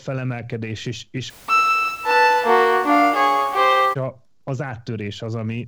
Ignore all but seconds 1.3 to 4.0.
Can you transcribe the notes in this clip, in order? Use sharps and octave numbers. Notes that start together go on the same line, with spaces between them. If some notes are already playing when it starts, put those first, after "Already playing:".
E6
B4 A5
A#3 F#4
D4 F5
G#4 C#5
G4 C5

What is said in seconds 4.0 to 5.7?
a, az áttörés az, ami,